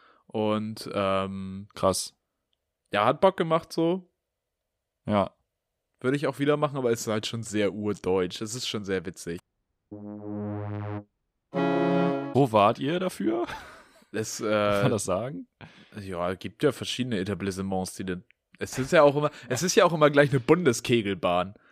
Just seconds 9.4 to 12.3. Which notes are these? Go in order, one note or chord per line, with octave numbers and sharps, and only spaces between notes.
G#2
C#3 F3 C#4 E4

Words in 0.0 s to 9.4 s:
Und, ähm. Krass. Ja, hat Bock gemacht so. Ja. Würde ich auch wieder machen, aber es ist halt schon sehr urdeutsch. Es ist schon sehr witzig.